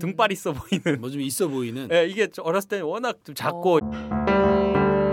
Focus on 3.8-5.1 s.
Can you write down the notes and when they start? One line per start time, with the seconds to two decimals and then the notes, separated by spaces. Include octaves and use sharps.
3.81 D2
4.11 D2
4.27 G3
4.43 D2
4.75 D3 G3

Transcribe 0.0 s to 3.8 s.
등발 있어 보이는. 뭐 좀 있어 보이는. 예, 이게 저 어렸을 때는 워낙 좀 작고 어.